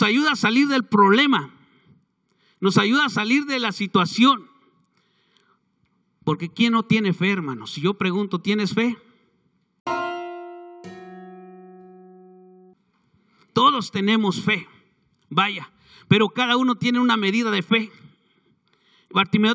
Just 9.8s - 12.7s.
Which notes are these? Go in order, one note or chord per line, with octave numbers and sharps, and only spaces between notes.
F4 E5 A#5 C6
F#3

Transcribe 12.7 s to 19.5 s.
Todos tenemos fe, vaya, pero cada uno tiene una medida de fe. Bartimeo